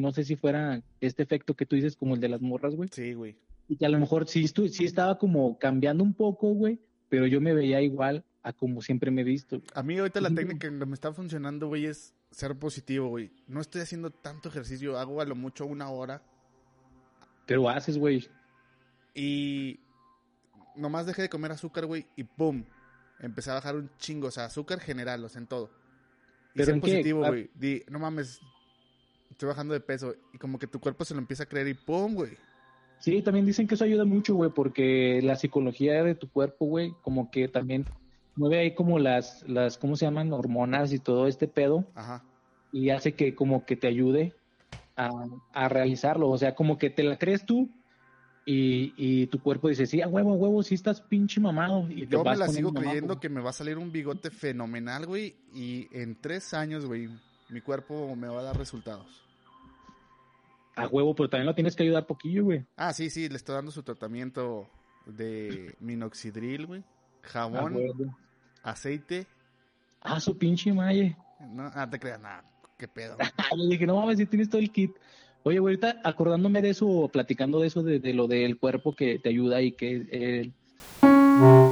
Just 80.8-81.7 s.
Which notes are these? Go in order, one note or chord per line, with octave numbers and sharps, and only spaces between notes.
C#4
C3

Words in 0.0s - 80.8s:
No sé si fuera este efecto que tú dices como el de las morras, güey. Sí, güey. Y que a lo mejor sí, sí estaba como cambiando un poco, güey, pero yo me veía igual a como siempre me he visto. A mí ahorita la técnica que me está funcionando, güey, es ser positivo, güey. No estoy haciendo tanto ejercicio. Hago a lo mucho una hora. Pero haces, güey. Y nomás dejé de comer azúcar, güey, y pum. Empecé a bajar un chingo, o sea, azúcar general, o sea, en todo. Y ¿Pero ser en positivo, Ah. güey. Di, no mames, estoy bajando de peso. Y como que tu cuerpo se lo empieza a creer y pum, güey. Sí, también dicen que eso ayuda mucho, güey, porque la psicología de tu cuerpo, güey, como que también mueve ahí como las, las, ¿cómo se llaman? Hormonas y todo este pedo. Ajá. y hace que como que te ayude a, a realizarlo. O sea, como que te la crees tú y, y tu cuerpo dice, sí, a huevo, a huevo, sí estás pinche mamado. Y te Yo me la sigo mamado. creyendo que me va a salir un bigote fenomenal, güey. Y en tres años, güey, mi cuerpo me va a dar resultados. A huevo, pero también lo tienes que ayudar poquillo, güey. Ah, sí, sí, le estoy dando su tratamiento de minoxidril, güey. Jabón. Aceite. Ah, su pinche maye. No, ah, te creas, nada. ¿Qué pedo? Le dije, no mames, si tienes todo el kit. Oye, güey, ahorita acordándome de eso, platicando de eso, de, de lo del cuerpo que te ayuda y que él,